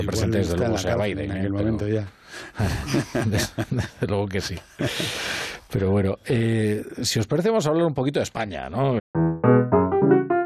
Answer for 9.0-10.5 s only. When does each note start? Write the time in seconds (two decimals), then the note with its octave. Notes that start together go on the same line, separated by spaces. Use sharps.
9.15 E2
9.44 B2 G#3 B3
9.72 F#2 G#4
9.92 G4
10.01 C#3 E3 G3
10.11 F#4
10.30 F4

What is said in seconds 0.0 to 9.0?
presente, desde luego, en sea Biden. En ¿eh? aquel Pero- momento ya. desde luego que sí. Pero bueno, eh, si os parece, vamos a hablar un poquito de España, ¿no?